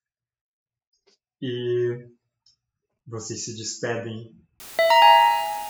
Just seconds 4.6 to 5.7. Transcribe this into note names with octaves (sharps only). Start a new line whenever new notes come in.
E5
A#5
G#5